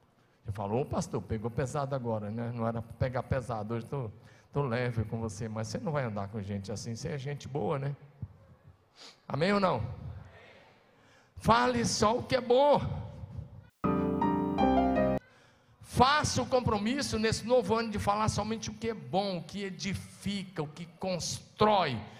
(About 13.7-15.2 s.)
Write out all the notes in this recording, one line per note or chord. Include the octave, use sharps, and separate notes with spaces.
F2 D3 G3 D4 D#6
F2 D3 G3 D4 A#5
C2 C3 G3 C4 G5
F5
C3 G3 C4 D#5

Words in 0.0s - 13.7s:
Você falou, ô pastor, pegou pesado agora, né? Não era pegar pesado, hoje estou leve com você, mas você não vai andar com gente assim, você é gente boa, né? Amém ou não? Fale só o que é bom.